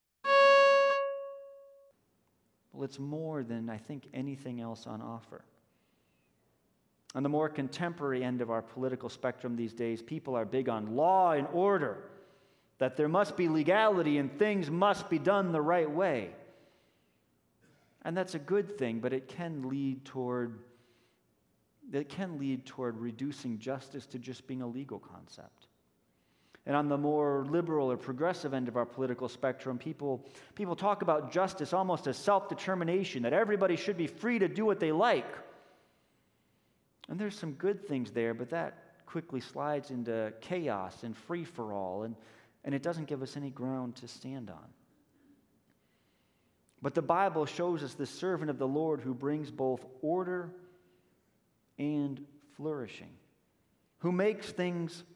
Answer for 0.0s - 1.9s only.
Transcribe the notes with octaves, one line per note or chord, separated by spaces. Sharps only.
C#5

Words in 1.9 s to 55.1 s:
well, it's more than I think anything else on offer. On the more contemporary end of our political spectrum these days, people are big on law and order, that there must be legality and things must be done the right way. And that's a good thing, but it can lead toward it can lead toward reducing justice to just being a legal concept. And on the more liberal or progressive end of our political spectrum, people, people talk about justice almost as self determination, that everybody should be free to do what they like. And there's some good things there, but that quickly slides into chaos and free for all, and, and it doesn't give us any ground to stand on. But the Bible shows us the servant of the Lord who brings both order and flourishing, who makes things